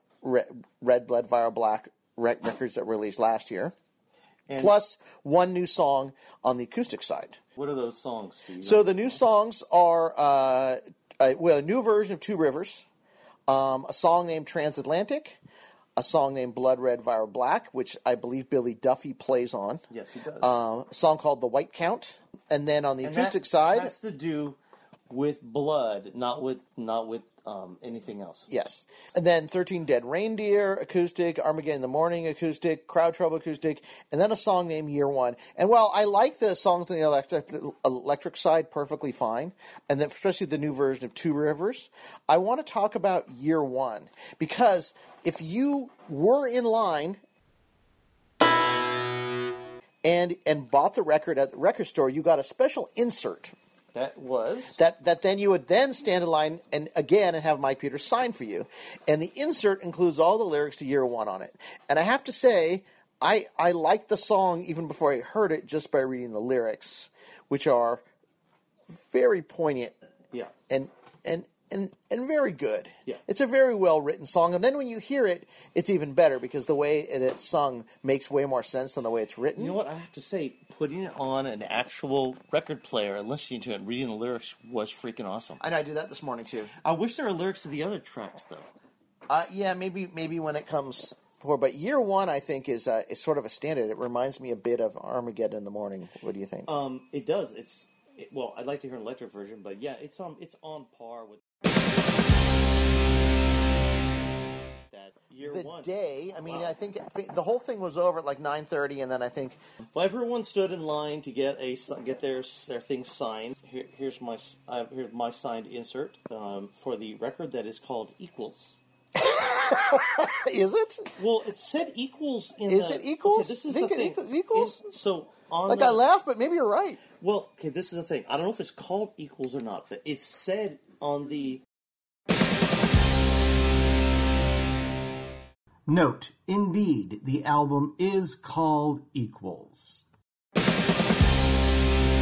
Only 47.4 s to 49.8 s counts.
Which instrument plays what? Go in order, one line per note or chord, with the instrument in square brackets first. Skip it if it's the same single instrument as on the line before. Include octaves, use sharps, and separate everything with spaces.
[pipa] E4 [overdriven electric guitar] F#4 B4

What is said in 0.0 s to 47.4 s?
red, red blood viral black rec- records that were released last year. and Plus one new song on the acoustic side. what are those songs? So the new songs are uh, a, well, a new version of Two Rivers, um, a song named Transatlantic, a song named Blood Red, Viral Black, which I believe Billy Duffy plays on. Yes, he does. Um, a song called The White Count. And then on the And acoustic that side, has to do with blood, not with not with um, anything else. Yes. And then 13 Dead Reindeer acoustic, Armageddon in the Morning acoustic, Crowd Trouble acoustic, and then a song named Year One. And while I like the songs on the electric, electric side perfectly fine, and then especially the new version of Two Rivers, I want to talk about Year One. Because if you were in line